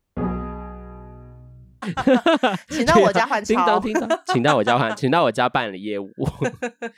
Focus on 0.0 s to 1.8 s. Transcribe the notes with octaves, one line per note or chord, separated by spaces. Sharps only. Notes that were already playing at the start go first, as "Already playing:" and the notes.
B1 B2 G#4